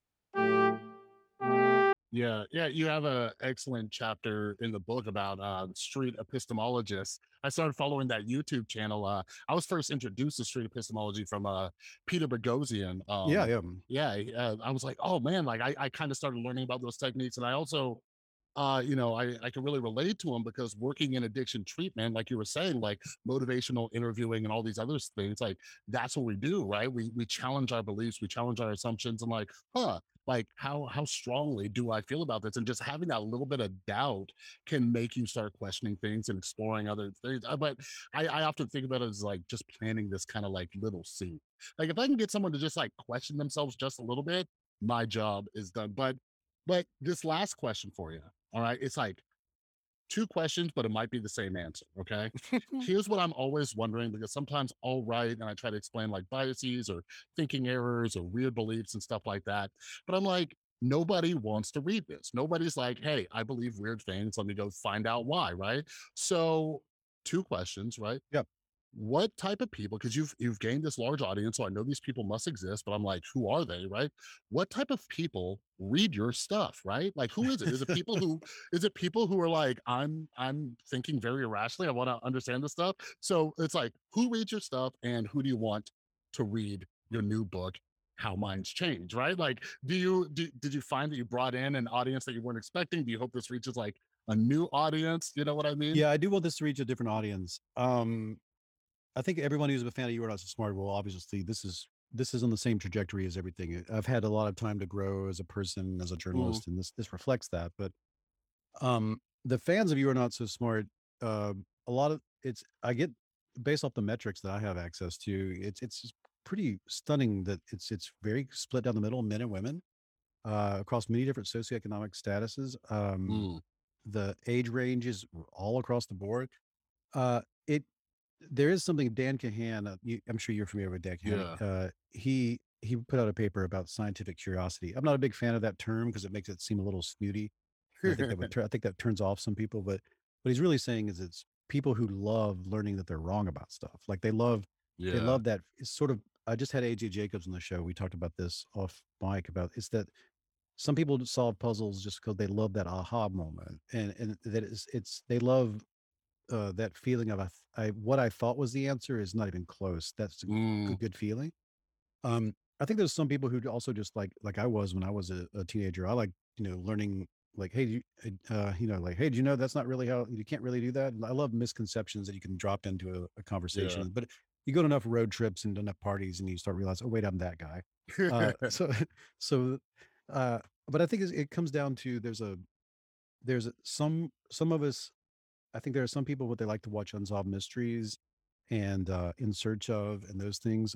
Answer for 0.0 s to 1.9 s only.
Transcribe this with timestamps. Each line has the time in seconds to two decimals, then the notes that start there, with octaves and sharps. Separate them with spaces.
0.36 A2 F#3 A3 G4
1.42 B2 A3 G4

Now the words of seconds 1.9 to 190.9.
Yeah, yeah, you have an excellent chapter in the book about uh street epistemologists. I started following that YouTube channel. Uh I was first introduced to street epistemology from uh Peter Boghossian. Um yeah, yeah. yeah, I was like, oh man, like I, I kind of started learning about those techniques, and I also, uh, you know, I I can really relate to them because working in addiction treatment, like you were saying, like motivational interviewing and all these other things, like that's what we do, right? We we challenge our beliefs, we challenge our assumptions, and like, huh, like how how strongly do I feel about this? And just having that little bit of doubt can make you start questioning things and exploring other things. Uh, But I, I often think about it as like just planting this kind of like little seed. Like if I can get someone to just like question themselves just a little bit, my job is done. But but this last question for you, all right, it's like two questions, but it might be the same answer. Okay. Here's what I'm always wondering because sometimes I'll write and I try to explain like biases or thinking errors or weird beliefs and stuff like that. But I'm like, nobody wants to read this. Nobody's like, hey, I believe weird things. Let me go find out why. Right. So, two questions, right? Yep. What type of people, because you've you've gained this large audience, so I know these people must exist, but I'm like, who are they, right? What type of people read your stuff, right? Like who is it? Is it people who is it people who are like, I'm I'm thinking very irrationally, I want to understand this stuff. So it's like, who reads your stuff and who do you want to read your new book? How minds change, right? Like, do you do, did you find that you brought in an audience that you weren't expecting? Do you hope this reaches like a new audience? You know what I mean? Yeah, I do want this to reach a different audience. Um, I think everyone who's a fan of You Are Not So Smart will obviously this is this is on the same trajectory as everything. I've had a lot of time to grow as a person, as a journalist, and this this reflects that. But um, the fans of You Are Not So Smart, uh, a lot of it's I get based off the metrics that I have access to. It's it's pretty stunning that it's it's very split down the middle, men and women, uh, across many different socioeconomic statuses. Um, Mm, the age range is all across the board. Uh, there is something Dan Kahan. Uh, you, I'm sure you're familiar with Dan Kahan. Yeah. Uh, he he put out a paper about scientific curiosity. I'm not a big fan of that term because it makes it seem a little snooty. I think that would I think that turns off some people. But what he's really saying is it's people who love learning that they're wrong about stuff. Like they love Yeah. they love that it's sort of I just had AJ Jacobs on the show. We talked about this off mic about it's that some people solve puzzles just because they love that aha moment. And and that is it's they love uh that feeling of I, I what I thought was the answer is not even close. That's a Mm, good, good feeling. Um I think there's some people who also just like like I was when I was a, a teenager. I like, you know, learning like, hey, you, uh, you know, like, hey, do you know that's not really how you can't really do that? And I love misconceptions that you can drop into a, a conversation. But you go to enough road trips and enough parties and you start realizing, oh, wait, I'm that guy. Uh, so, so, uh, but I think it comes down to there's a, there's some, some of us, I think there are some people what they like to watch unsolved mysteries and uh, in search of and those things.